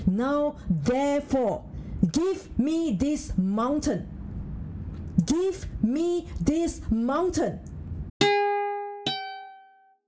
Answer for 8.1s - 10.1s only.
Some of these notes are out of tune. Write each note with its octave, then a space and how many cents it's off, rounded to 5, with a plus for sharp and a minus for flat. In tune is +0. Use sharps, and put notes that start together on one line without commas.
G#4 -30
G5 -30